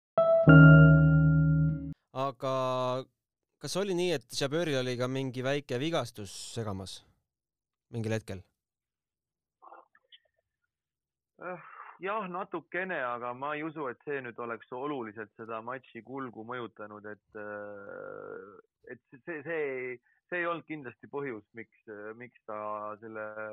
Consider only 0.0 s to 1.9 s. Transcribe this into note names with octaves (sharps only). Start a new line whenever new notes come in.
E5
D2 D#3 C#4 F6